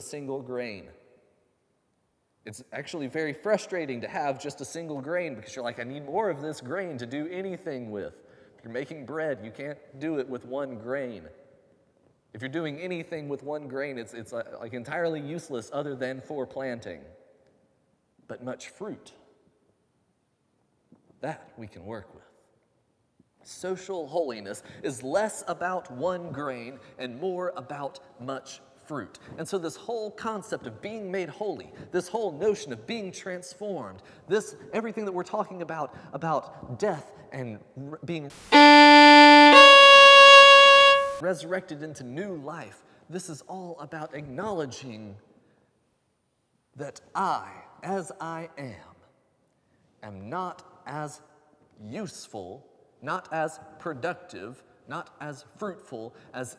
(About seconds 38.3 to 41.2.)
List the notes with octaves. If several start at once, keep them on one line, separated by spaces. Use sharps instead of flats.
D4
C#5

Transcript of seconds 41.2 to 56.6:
resurrected into new life, this is all about acknowledging that I, as I am, am not as useful, not as productive, not as fruitful as